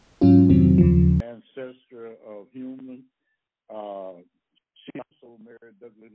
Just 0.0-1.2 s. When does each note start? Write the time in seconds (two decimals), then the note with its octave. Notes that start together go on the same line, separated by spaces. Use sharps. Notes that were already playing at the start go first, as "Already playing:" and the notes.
0.21 G#2 F#3 C#4 F4
0.49 F2 C3 D#3 F#3 C4
0.78 D#2 C#3 F3